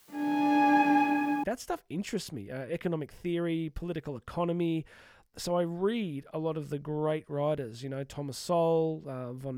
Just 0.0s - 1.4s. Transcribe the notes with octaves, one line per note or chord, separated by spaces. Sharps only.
D4 G#5